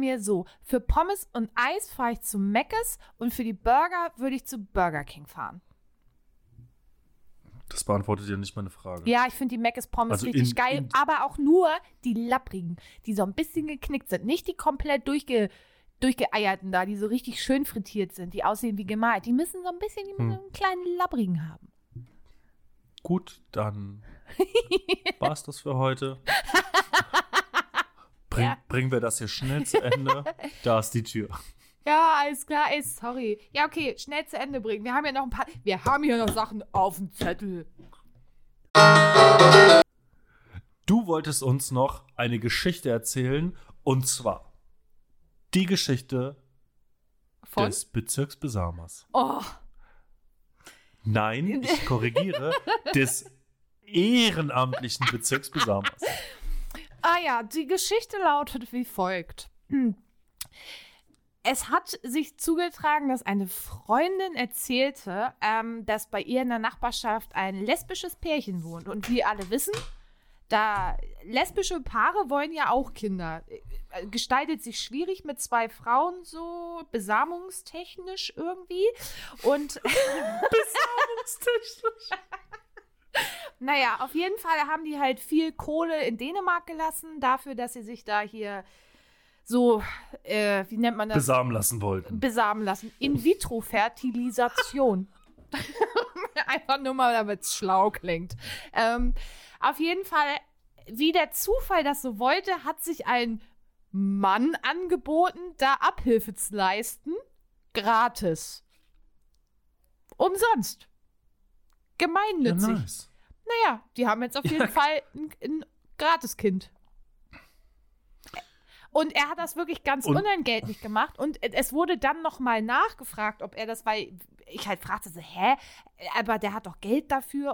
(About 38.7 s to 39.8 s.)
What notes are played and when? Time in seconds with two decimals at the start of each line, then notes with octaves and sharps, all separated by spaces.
38.75 D#3 G#3 A#4 A5
38.96 D#4
39.14 G2 C#3 A3 G4
39.39 D#3 F3 F#3 C4
39.51 G#3 A#3 G4 A4 D#5 F5
39.68 F3 E4 B4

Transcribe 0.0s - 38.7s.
mir so. Für Pommes und Eis fahre ich zu Meckes und für die Burger würde ich zu Burger King fahren. Das beantwortet ja nicht meine Frage. Ja, ich finde die Meckes Pommes Also richtig in- geil, in- aber auch nur die lapprigen, die so ein bisschen geknickt sind. Nicht die komplett durchge, durchgeeierten da, die so richtig schön frittiert sind, die aussehen wie gemalt. Die müssen so ein bisschen, die müssen Hm. einen kleinen lapprigen haben. Gut, dann war's das für heute. Bring, Ja. Bringen wir das hier schnell zu Ende. Da ist die Tür. Ja, alles klar, ey, sorry. Ja, okay, schnell zu Ende bringen. Wir haben ja noch ein paar, wir haben hier noch Sachen auf dem Zettel.